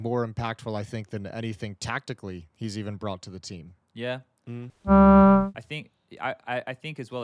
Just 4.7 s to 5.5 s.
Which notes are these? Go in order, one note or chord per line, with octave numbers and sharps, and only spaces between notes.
C#2 G3
F1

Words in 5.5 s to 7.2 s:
I think I, I I think as well.